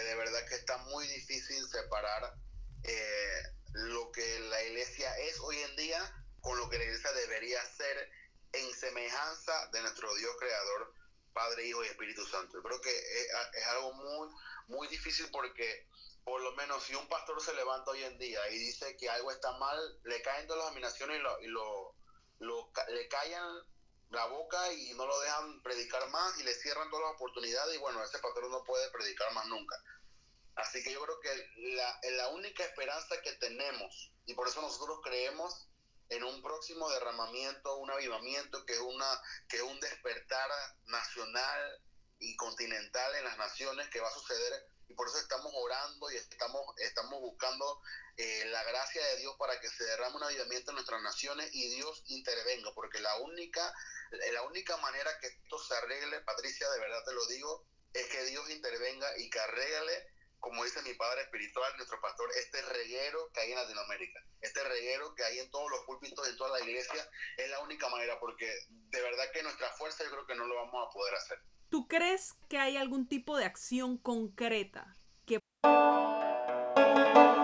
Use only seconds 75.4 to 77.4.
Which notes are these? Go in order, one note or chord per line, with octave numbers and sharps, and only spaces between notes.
A3 B3 D4
A3
B2
B2
A3 C#4
C#4
A3
B3 D4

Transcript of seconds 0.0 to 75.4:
de verdad que está muy difícil separar eh, lo que la iglesia es hoy en día con lo que la iglesia debería ser en semejanza de nuestro Dios creador, Padre, Hijo y Espíritu Santo. Yo creo que es, algo muy, muy difícil porque por lo menos si un pastor se levanta hoy en día y dice que algo está mal, le caen todas las dominaciones y, lo, y lo, lo, le callan la boca y no lo dejan predicar más y le cierran todas las oportunidades y bueno, ese pastor no puede predicar más nunca. Así que yo creo que la, la única esperanza que tenemos, y por eso nosotros creemos en un próximo derramamiento, un avivamiento que es, una, que es un despertar nacional y continental en las naciones que va a suceder y por eso estamos orando y estamos, estamos buscando eh, la gracia de Dios para que se derrame un avivamiento en nuestras naciones y Dios intervenga, porque la única, la única manera que esto se arregle, Patricia, de verdad te lo digo, es que Dios intervenga y que arregle, como dice mi padre espiritual, nuestro pastor, este reguero que hay en Latinoamérica, este reguero que hay en todos los púlpitos, en toda la iglesia, es la única manera, porque de verdad que nuestra fuerza yo creo que no lo vamos a poder hacer. ¿Tú crees que hay algún tipo de acción concreta que